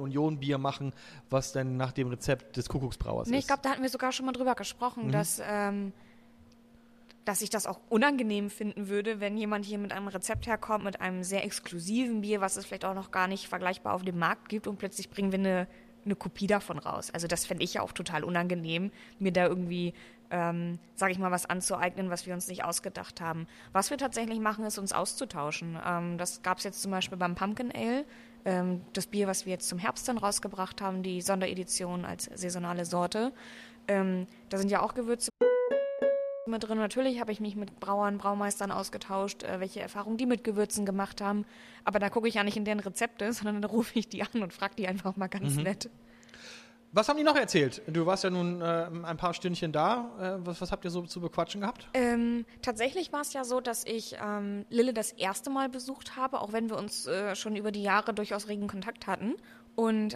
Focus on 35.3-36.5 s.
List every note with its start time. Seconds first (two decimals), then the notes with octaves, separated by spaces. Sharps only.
35.41 B4
35.71 C#5
36.02 C#5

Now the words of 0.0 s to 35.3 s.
Union-Bier machen, was denn nach dem Rezept des Kuckucksbrauers Nee, ist. ich glaube, da hatten wir sogar schon mal drüber gesprochen, Mhm. dass, ähm, dass ich das auch unangenehm finden würde, wenn jemand hier mit einem Rezept herkommt, mit einem sehr exklusiven Bier, was es vielleicht auch noch gar nicht vergleichbar auf dem Markt gibt und plötzlich bringen wir eine eine Kopie davon raus. Also das fände ich ja auch total unangenehm, mir da irgendwie, ähm, sage ich mal, was anzueignen, was wir uns nicht ausgedacht haben. Was wir tatsächlich machen, ist uns auszutauschen. Ähm, das gab es jetzt zum Beispiel beim Pumpkin Ale, ähm, das Bier, was wir jetzt zum Herbst dann rausgebracht haben, die Sonderedition als saisonale Sorte. Ähm, da sind ja auch Gewürze